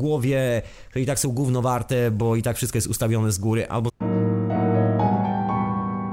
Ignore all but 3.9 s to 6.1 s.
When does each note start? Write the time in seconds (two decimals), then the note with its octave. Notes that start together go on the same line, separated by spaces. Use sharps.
4.00 A2 F#3 A#3 D#4
4.50 A2 F#3 A#3 D#4 E5 F#5
4.74 C#5 D#5
4.99 E2 B2 G3 F#5 G#5
5.24 G5 A5
5.49 E2 B2 G3 B5 C#6